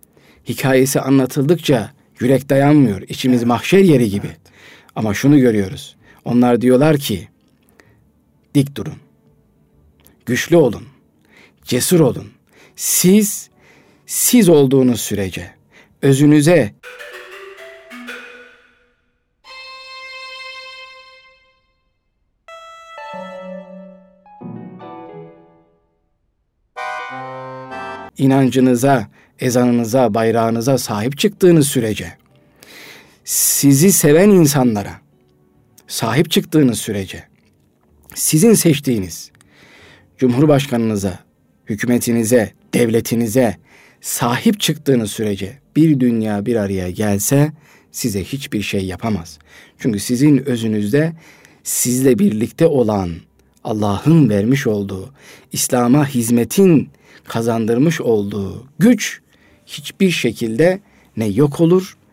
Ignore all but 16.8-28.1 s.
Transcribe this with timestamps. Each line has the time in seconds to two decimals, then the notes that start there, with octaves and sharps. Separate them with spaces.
16.84 B4
16.99 D5
17.13 F#4
17.31 G4
17.57 E5
17.91 B3
18.07 B4
19.44 C5 C6
22.48 E5
22.98 D5 A5
23.13 F#3
24.26 G#5
24.41 A#2 D#3 F3 F#3 A3 B3
24.55 D#4 F#4
24.79 E4 B4 D5 F#5 A5 D6
25.09 E3 G#4
26.77 B4 D#5 F#5 G5 C6 D6
27.11 C3 C4
27.71 F#2 A#3 G4 E5 A5 G6